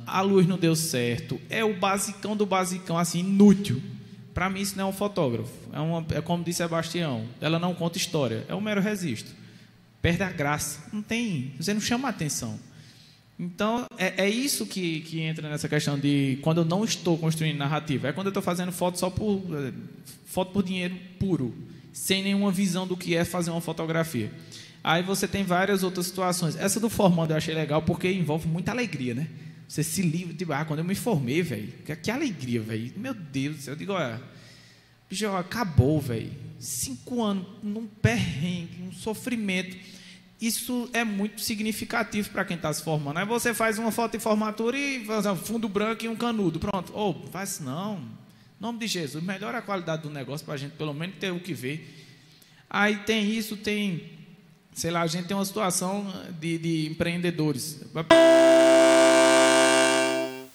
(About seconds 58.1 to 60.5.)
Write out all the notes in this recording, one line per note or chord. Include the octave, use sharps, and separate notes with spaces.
C3 E4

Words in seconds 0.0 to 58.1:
a luz não deu certo, é o basicão do basicão assim inútil. Para mim isso não é um fotógrafo. É, uma, é como disse Sebastião, ela não conta história, é um mero registro. Perde a graça, não tem, você não chama a atenção. Então, é, é isso que, que entra nessa questão de quando eu não estou construindo narrativa. É quando eu estou fazendo foto só por eh, foto por dinheiro puro, sem nenhuma visão do que é fazer uma fotografia. Aí você tem várias outras situações. Essa do formando eu achei legal porque envolve muita alegria, né? Você se livra, tipo, ah, quando eu me formei, velho, que, que, alegria, velho. Meu Deus do céu, eu digo, olha, bicho, acabou, velho. Cinco anos num perrengue, num sofrimento isso é muito significativo para quem está se formando. Aí você faz uma foto de formatura e faz um fundo branco e um canudo. Pronto. Ou oh, faz não. Em nome de Jesus, melhora a qualidade do negócio para a gente pelo menos ter o que ver. Aí tem isso, tem, sei lá, a gente tem uma situação de, de empreendedores.